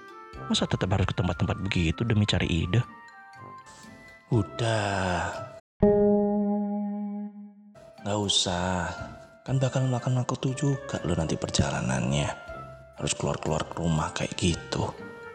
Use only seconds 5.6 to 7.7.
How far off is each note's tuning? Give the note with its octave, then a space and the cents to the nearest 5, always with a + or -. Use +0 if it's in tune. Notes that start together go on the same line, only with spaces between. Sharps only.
G#3 -20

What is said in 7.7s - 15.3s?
nggak usah. Kan bakal makan waktu tuh juga lo nanti perjalanannya. Harus keluar-keluar ke rumah kayak gitu.